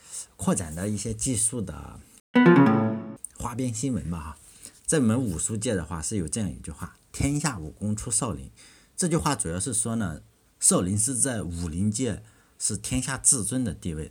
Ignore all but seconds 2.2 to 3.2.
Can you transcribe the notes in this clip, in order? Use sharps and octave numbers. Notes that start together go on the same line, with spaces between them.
B3
F3
C#3
A2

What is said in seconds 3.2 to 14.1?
花边新闻吧，哈。在我们武术界的话，是有这样一句话：“天下武功出少林。”这句话主要是说呢，少林寺在武林界。是天下至尊的地位。